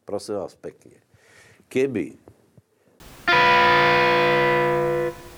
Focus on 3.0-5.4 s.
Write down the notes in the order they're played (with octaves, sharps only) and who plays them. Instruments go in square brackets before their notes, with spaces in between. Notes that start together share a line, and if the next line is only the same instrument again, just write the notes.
[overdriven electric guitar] F4 B4